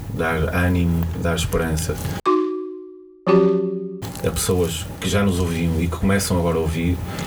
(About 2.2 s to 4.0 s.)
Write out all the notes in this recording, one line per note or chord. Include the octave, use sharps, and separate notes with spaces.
D#4 F#4 D6
F3 F#3 C#4 F#4 G4